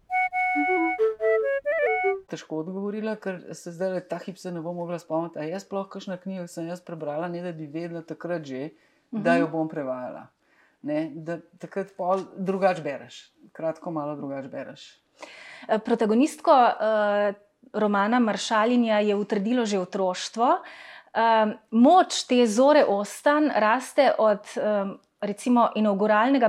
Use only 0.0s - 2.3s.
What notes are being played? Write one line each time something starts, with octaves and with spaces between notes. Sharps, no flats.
F#5
F#5
D4
F#4
E4
A4
A4 E5
C#5
D5
E5
D5
B4
A4 F#5
G4